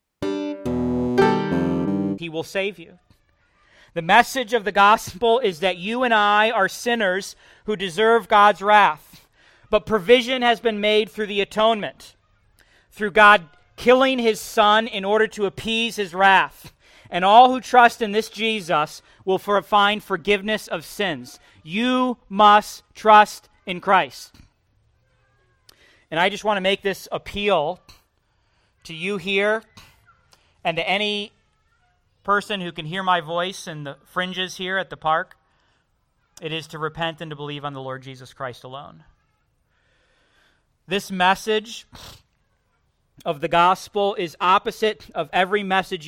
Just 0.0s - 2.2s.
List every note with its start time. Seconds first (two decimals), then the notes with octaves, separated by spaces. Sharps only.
0.22 G3 D4
0.66 E2 B2
1.18 D#3 G3 G4 A4
1.51 F2
1.87 G2